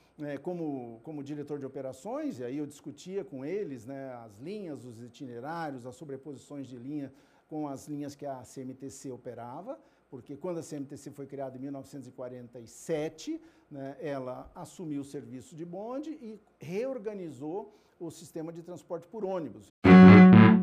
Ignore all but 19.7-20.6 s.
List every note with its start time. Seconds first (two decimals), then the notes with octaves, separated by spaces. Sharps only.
19.84 F#2 F#3
20.02 F#2
20.07 G#2
20.32 A2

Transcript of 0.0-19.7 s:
é, como, como diretor de operações, e aí eu discutia com eles né, as linhas, os itinerários, as sobreposições de linha com as linhas que a CMTC operava, porque quando a CMTC foi criada em 1947, né, ela assumiu o serviço de bonde e reorganizou o sistema de transporte por ônibus.